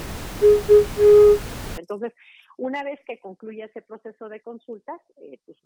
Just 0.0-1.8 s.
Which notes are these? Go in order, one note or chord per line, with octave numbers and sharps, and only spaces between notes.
G#4
G#4
G#4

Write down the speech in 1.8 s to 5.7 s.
Entonces, una vez que concluya ese proceso de consultas, eh, pues